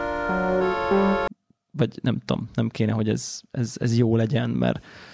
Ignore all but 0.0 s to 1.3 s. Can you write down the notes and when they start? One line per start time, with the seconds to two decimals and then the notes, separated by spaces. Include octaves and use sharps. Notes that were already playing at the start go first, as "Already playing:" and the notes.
Already playing: D4 F4 A#4
0.29 F#3
0.60 F4 A4 C#5
0.91 G3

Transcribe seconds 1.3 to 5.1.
Vagy nem tudom, nem kéne, hogy ez, ez, ez jó legyen, mert,